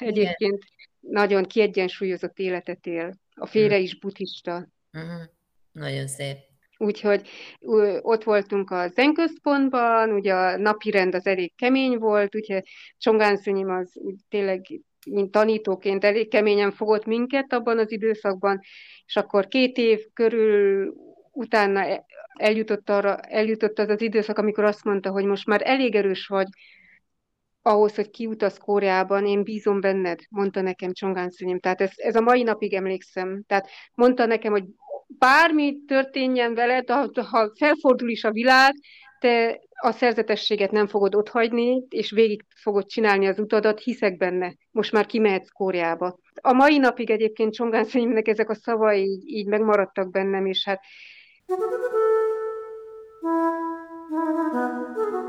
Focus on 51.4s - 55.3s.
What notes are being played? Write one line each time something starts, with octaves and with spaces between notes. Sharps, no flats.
F#4
A4
B4
B4
A4
E4
D#4
E4
D#4
E4
D#4
B3
A4
G#4
F#4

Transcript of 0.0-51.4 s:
egyébként nagyon kiegyensúlyozott életet él. A félre hm. is buddhista. Uh-huh. Nagyon szép. Úgyhogy ott voltunk a zenközpontban, ugye a napi rend az elég kemény volt, úgyhogy Csongán az úgy tényleg mint tanítóként elég keményen fogott minket abban az időszakban, és akkor két év körül utána e, eljutott, arra, eljutott az az időszak, amikor azt mondta, hogy most már elég erős vagy ahhoz, hogy kiutaz Koreában, én bízom benned, mondta nekem Csongán szünyim. Tehát ez, ez a mai napig emlékszem. Tehát mondta nekem, hogy bármi történjen veled, ha, ha felfordul is a világ, te a szerzetességet nem fogod otthagyni, és végig fogod csinálni az utadat, hiszek benne. Most már kimehetsz Kóriába. A mai napig egyébként Csongán Szényimnek ezek a szavai így, így megmaradtak bennem, és hát